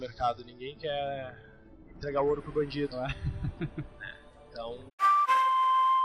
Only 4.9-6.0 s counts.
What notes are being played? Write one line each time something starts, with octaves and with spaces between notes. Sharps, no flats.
D6
C6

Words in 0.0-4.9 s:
mercado, ninguém quer entregar ouro pro bandido. Ah. Então